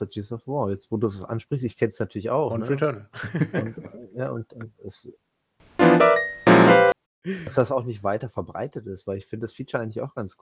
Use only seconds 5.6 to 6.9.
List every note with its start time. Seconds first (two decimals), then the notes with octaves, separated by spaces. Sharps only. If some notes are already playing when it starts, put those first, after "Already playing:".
5.79 E3 F3 B3 D4 F4
6.00 A#4 B4 D5 E5 D6
6.16 A#6
6.47 A#2 F3 F#3 G#3 C#4 E4
6.68 G4 B4 C5 F5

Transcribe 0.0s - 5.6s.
der Gears of War. Jetzt, wo du es ansprichst, ich kenne es natürlich auch. Und ne? Returnal. Und, ja, und, und es,